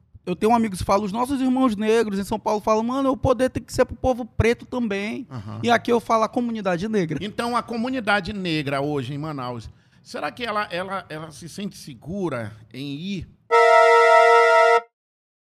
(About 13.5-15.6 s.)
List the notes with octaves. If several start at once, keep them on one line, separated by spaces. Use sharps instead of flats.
A#4 E5 F5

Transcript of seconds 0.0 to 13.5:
eu tenho um amigo que fala, os nossos irmãos negros em São Paulo falam, mano, o poder tem que ser pro povo preto também. Uhum. E aqui eu falo a comunidade negra. Então, a comunidade negra hoje em Manaus, será que ela, ela, ela se sente segura em ir